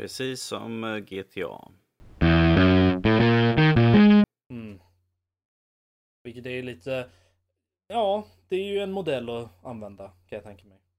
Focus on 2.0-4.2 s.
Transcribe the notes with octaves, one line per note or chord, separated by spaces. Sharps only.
E2
F#2
A2
A#2
D#3
A#2
G#3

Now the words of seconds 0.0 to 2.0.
Precis som eh, GTA.